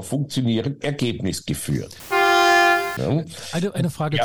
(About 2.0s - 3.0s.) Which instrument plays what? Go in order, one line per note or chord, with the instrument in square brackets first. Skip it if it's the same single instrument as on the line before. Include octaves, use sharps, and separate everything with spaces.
[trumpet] F4 [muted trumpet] G4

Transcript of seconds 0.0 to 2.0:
funktionierenden Ergebnis geführt.